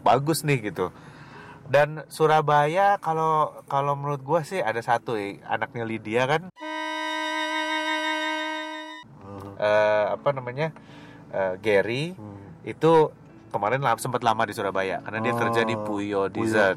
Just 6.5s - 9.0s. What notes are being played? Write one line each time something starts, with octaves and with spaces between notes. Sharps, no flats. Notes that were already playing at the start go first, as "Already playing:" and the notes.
D#4 B5 A#6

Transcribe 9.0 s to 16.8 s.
Hmm. eh, apa namanya? Eh, Gary. Hmm. itu kemarin sempat lama di Surabaya karena dia Oh, kerja di Puyo Puyo- Dessert.